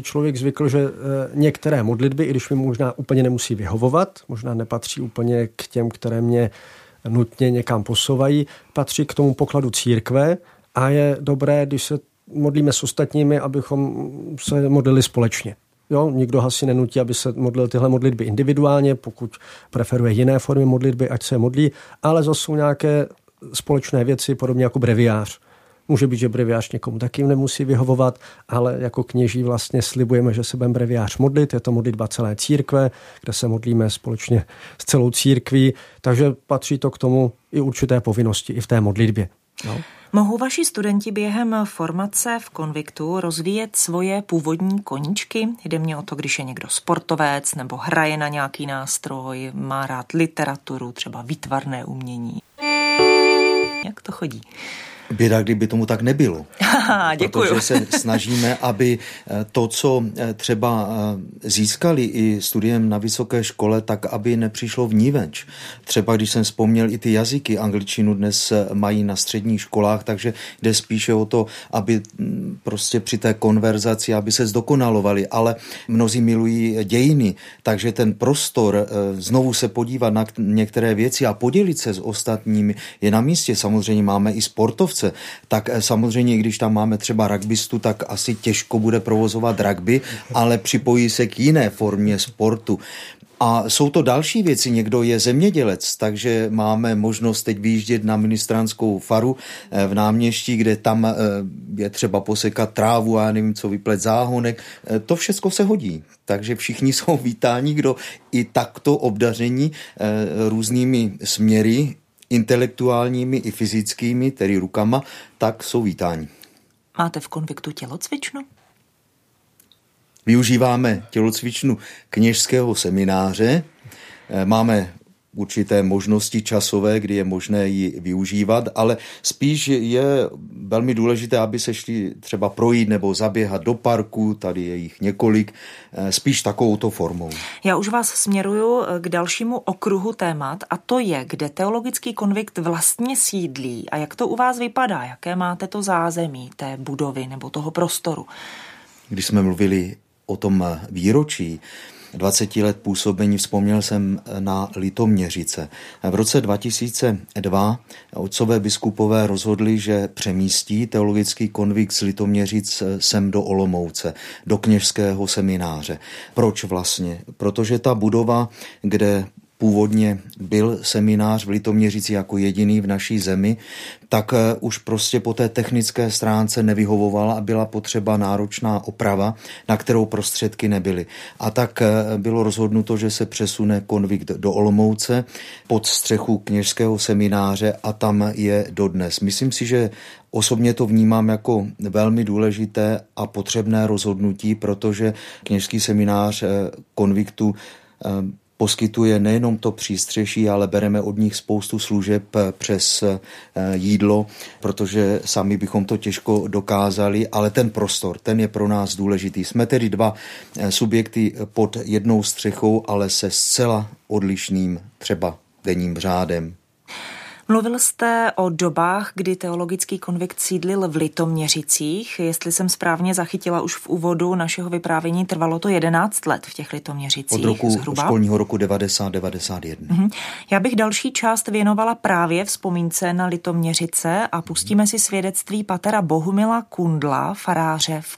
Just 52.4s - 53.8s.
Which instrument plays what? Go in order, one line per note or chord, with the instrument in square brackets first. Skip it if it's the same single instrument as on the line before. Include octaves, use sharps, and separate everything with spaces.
[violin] D4 D7
[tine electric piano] F#4 A4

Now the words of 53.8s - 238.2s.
Jak to chodí? Běda, kdyby tomu tak nebylo. Děkuji. Protože se snažíme, aby eh, to, co eh, třeba eh, získali i studiem na vysoké škole, tak aby nepřišlo v níveč. Třeba když jsem vzpomněl i ty jazyky, angličtinu dnes mají na středních školách, takže jde spíše o to, aby mm, prostě při té konverzaci, aby se zdokonalovali, ale mnozí milují dějiny, takže ten prostor znovu se podívat na některé věci a podělit se s ostatními je na místě. Samozřejmě máme i sportovce, sportovce, tak eh, samozřejmě, když tam máme třeba rugbystu, tak asi těžko bude provozovat rugby, ale připojí se k jiné formě sportu. A jsou to další věci. Někdo je zemědělec, takže máme možnost teď vyjíždět na ministranskou faru eh, v náměstí, kde tam eh, je třeba posekat trávu a nevím, co vyplet záhonek. To všechno se hodí. Takže všichni jsou vítáni, kdo i takto obdaření různými směry intelektuálními i fyzickými, tedy rukama, tak jsou vítáni. Máte v konviktu tělocvičnu? Využíváme tělocvičnu kněžského semináře. Máme určité možnosti časové, kdy je možné ji využívat, ale spíš je velmi důležité, aby se šli třeba projít nebo zaběhat do parku, tady je jich několik, eh, spíš takovouto formou. Já už vás směruju eh, k dalšímu okruhu témat a to je, kde teologický konvikt vlastně sídlí a jak to u vás vypadá, jaké máte to zázemí té budovy nebo toho prostoru. Když jsme mluvili o tom výročí, 20 let působení vzpomněl jsem na Litoměřice. V roce 2002 otcové biskupové rozhodli, že přemístí teologický konvikt z Litoměřic sem do Olomouce, do kněžského semináře. Proč vlastně? Protože ta budova, kde původně byl seminář v Litoměřici jako jediný v naší zemi, tak eh, už prostě po té technické stránce nevyhovovala a byla potřeba náročná oprava, na kterou prostředky nebyly. A tak eh, bylo rozhodnuto, že se přesune konvikt do Olomouce pod střechu kněžského semináře a tam je dodnes. Myslím si, že Osobně to vnímám jako velmi důležité a potřebné rozhodnutí, protože kněžský seminář eh, konviktu poskytuje nejenom to přístřeší, ale bereme od nich spoustu služeb eh, přes eh, jídlo, protože sami bychom to těžko dokázali, ale ten prostor, ten je pro nás důležitý. Jsme tedy dva eh, subjekty pod jednou střechou, ale se zcela odlišným třeba denním řádem. Mluvil jste o dobách, kdy teologický konvikt sídlil v Litoměřicích. Jestli jsem správně zachytila už v úvodu našeho vyprávění, trvalo to 11 let v těch Litoměřicích. Od roku zhruba. školního roku 90-91. Mhm. Já bych další část věnovala právě vzpomínce na Litoměřice a pustíme si svědectví patera Bohumila Kundla, faráře v